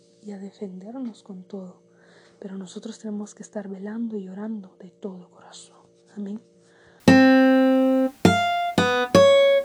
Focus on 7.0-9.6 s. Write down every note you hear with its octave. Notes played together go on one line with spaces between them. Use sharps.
C4
F5
B3
C#5